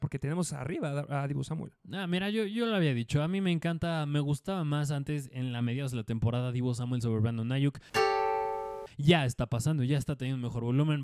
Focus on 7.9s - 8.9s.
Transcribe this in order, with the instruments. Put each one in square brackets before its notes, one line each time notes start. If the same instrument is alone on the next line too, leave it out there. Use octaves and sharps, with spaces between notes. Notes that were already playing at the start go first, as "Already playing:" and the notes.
[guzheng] G4 A4 C#5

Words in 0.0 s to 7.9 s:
Porque tenemos arriba a Divo Samuel. Ah, mira, yo, yo lo había dicho. A mí me encanta, me gustaba más antes en la mediados de la temporada Divo Samuel sobre Brandon Ayuk.